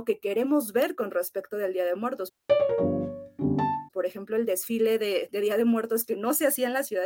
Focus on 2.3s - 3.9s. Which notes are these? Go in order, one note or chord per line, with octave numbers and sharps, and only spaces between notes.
D5
C#5
A#4
G1 G2 F3 C#5
G1 F2 D3 G3 C#4
A5